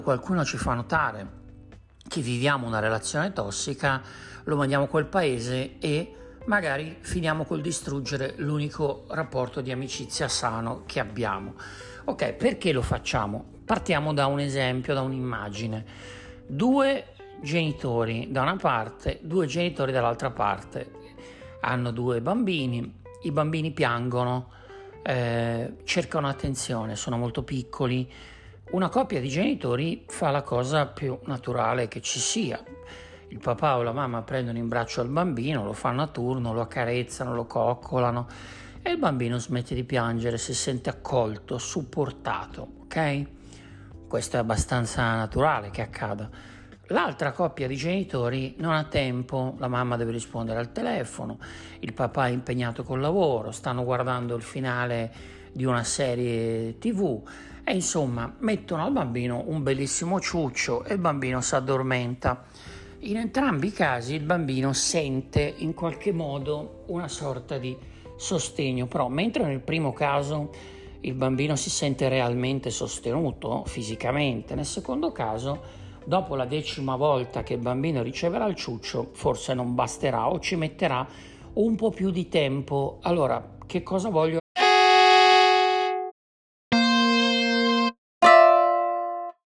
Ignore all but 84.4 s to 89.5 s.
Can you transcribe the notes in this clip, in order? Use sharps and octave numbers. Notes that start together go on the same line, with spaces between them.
F#4 G#4
A#3 C5
F4 D5 E5